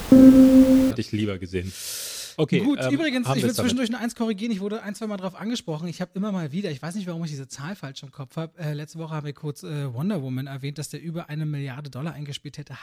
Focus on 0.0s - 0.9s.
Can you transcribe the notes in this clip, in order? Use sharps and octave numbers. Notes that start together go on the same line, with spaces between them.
C4